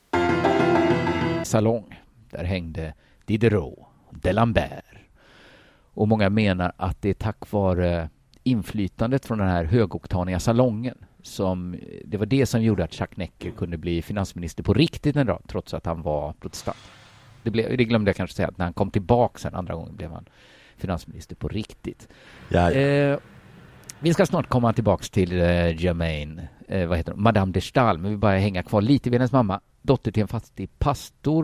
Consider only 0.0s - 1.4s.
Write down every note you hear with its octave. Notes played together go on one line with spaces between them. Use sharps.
F2 F4
E3 F4
F2 E4 G4
E3 F4
F2 E4
E3
F2
E3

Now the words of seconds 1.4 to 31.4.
salong. Där hängde Diderot, D'Alembert. Och många menar att det är tack vare inflytandet från den här högoktaniga salongen som det var det som gjorde att Jacques Necker kunde bli finansminister på riktigt en dag, trots att han var protestant. Det, blev, det glömde jag kanske säga, att när han kom tillbaka sen andra gången blev han finansminister på riktigt. Ja, ja. Eh, vi ska snart komma tillbaks till eh, Germaine, eh, vad heter hon, Madame de Stael, men vi bara hänga kvar lite vid hennes mamma. Dotter till en fattig pastor,